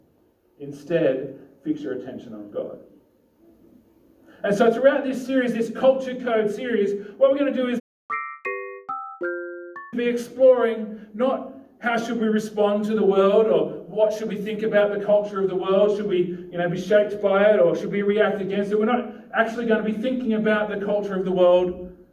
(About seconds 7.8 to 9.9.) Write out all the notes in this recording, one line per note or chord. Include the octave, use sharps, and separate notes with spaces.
D6 E6 A#6 C7 D7
G4 B4 C#6 A#6 C7 D#7
G5 D#6 E6
F4 C5 F6 G6
C#6 A6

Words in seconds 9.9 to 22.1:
be exploring not how should we respond to the world or what should we think about the culture of the world? Should we, you know, be shaped by it or should we react against it? We're not actually going to be thinking about the culture of the world